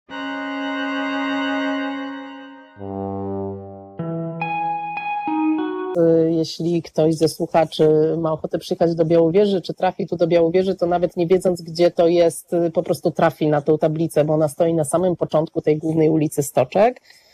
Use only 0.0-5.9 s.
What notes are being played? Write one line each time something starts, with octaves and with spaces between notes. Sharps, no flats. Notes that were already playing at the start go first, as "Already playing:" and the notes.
C#4 C5 D#5 A#5 F#6
G2
E3
G#5
G#5
D#4
F#4